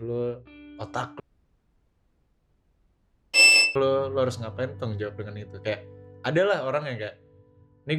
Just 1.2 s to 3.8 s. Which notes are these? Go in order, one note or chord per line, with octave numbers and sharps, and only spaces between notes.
E7